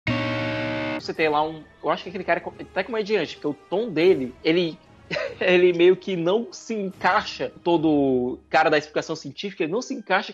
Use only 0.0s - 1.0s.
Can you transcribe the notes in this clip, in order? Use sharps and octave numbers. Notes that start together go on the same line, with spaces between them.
A#2 B3 D4 D#4 C#5